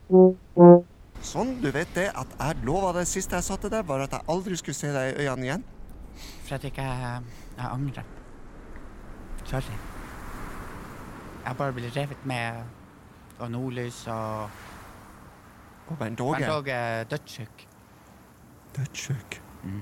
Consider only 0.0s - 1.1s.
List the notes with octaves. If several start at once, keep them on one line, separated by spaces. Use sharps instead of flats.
F#3
F3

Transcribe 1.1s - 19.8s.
Sånn, du vet det at jeg lova det siste jeg sa til deg, var at jeg aldri skulle se deg i øynene igjen. For at jeg Jeg angrer. Sorry. Jeg bare ble revet med av nordlys og Og Bernt Bernt Åge, er dødssyk. dødssjuk.